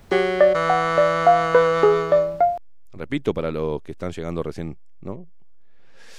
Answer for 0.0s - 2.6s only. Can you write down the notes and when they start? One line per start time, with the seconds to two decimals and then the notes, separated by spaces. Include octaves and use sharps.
0.12 F#3 G4
0.41 D5
0.54 E3
0.70 F#5
0.98 D5
1.27 F5
1.55 B4
1.83 G#4
2.12 D5
2.41 F5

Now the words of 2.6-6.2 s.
Repito para los que están llegando recién, ¿no?